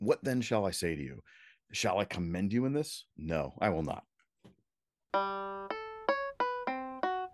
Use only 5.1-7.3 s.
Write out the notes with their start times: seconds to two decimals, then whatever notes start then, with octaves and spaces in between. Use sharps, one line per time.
5.14 G3
5.70 A4
6.09 C#5
6.40 B4
6.67 C4
7.03 F#4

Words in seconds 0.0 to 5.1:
What then shall I say to you? Shall I commend you in this? No, I will not.